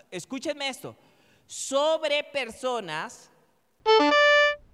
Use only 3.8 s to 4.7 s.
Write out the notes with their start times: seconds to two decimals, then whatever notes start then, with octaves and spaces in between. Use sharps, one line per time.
3.87 A4
3.99 D4
4.11 D5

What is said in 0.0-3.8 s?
Escúchenme esto. Sobre personas